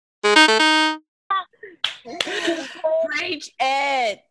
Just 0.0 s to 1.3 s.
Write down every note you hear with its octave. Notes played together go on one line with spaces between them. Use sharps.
G#3
D#4
A3
D#4